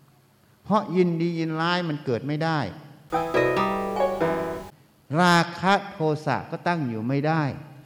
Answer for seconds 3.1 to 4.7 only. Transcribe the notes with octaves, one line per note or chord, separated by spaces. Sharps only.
E3 G5 G#5 D#6 E6
C2 E4 F#4 A4 B4 D5 D#5 D#6
G3 A#5 D#6
F#4 C#5 G#5
F#2 E3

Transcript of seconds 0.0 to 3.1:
เพราะยินดียินร้ายมันเกิดไม่ได้